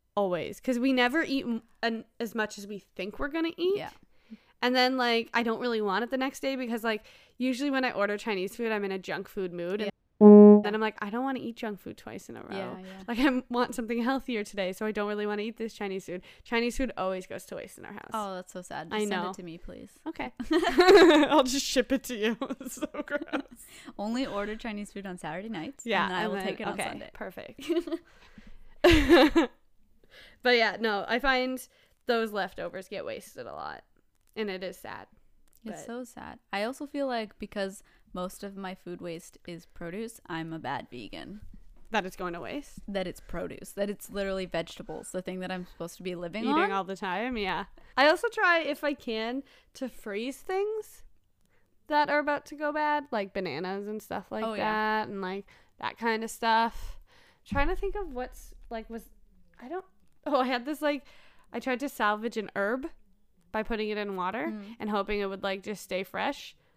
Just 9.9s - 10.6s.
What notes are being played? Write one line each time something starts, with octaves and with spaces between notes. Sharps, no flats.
G#3